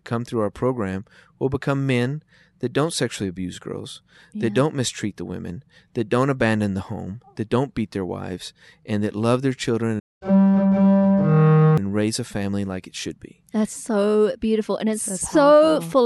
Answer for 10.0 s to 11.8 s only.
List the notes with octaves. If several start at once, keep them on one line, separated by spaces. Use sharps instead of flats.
G3
G3
D#3